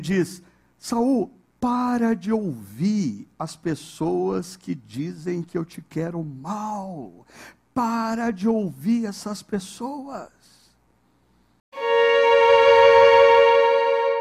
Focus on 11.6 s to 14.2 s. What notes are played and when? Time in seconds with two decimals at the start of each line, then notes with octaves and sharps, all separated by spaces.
11.78 A#4 C#5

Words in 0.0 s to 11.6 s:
diz: Saul, para de ouvir as pessoas que dizem que eu te quero mal. Para de ouvir essas pessoas.